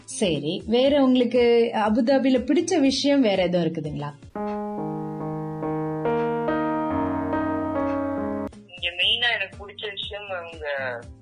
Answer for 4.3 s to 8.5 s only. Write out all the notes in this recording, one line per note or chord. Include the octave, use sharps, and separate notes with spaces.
G#3
D#3
D#3
D#3
A#3
D#4
F#2
D#4
C#4
G#3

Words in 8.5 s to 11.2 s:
இங்க மெயினா எனக்கு பிடிச்ச விஷயம் இவங்க